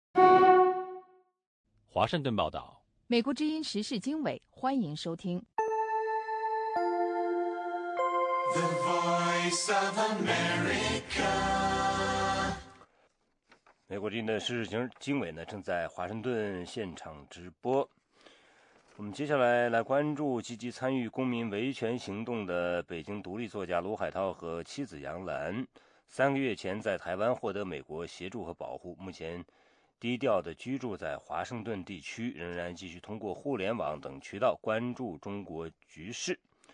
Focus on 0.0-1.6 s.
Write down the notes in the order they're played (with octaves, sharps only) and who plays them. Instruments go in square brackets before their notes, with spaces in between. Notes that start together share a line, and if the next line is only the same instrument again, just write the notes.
[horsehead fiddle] F#4